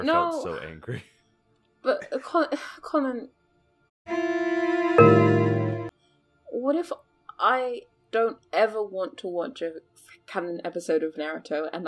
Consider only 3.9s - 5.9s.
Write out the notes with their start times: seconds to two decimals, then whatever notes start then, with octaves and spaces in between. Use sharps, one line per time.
4.08 E4 F4
4.98 A2 D#3 G3 A#4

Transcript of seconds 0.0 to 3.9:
No. felt so angry. But uh, Colin, Colin,